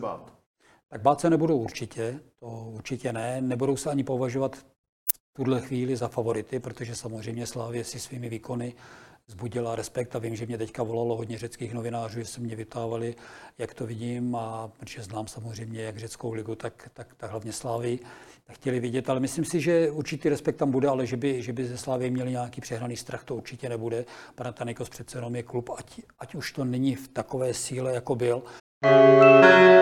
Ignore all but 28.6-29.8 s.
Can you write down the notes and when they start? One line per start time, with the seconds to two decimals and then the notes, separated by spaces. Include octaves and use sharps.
28.84 C#3 G4 E5
29.19 E5 E6 E7
29.42 F#3 A#5 F6 F#6
29.67 E5